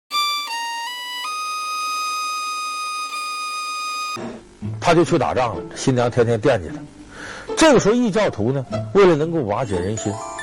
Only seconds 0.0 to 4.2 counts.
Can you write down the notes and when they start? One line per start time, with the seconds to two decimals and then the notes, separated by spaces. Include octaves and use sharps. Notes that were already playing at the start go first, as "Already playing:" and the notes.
0.11 D6
0.49 A#5
0.87 B5
1.24 D#6
3.12 D#6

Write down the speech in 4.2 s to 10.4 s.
他就去打仗了，新娘天天惦记他。这个时候异教徒呢，为了能够瓦解人心，